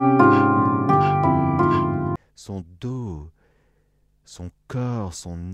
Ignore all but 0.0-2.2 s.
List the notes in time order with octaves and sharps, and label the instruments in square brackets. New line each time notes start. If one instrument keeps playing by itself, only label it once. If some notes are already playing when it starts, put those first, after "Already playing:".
Already playing: [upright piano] C3 C#4 [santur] G4
[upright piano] G#2 [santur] F4
[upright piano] A#1
[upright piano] G1 [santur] G4
[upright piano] F2 [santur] E4
[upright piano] G#2 [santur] F4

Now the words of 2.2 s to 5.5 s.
son dos, son corps, son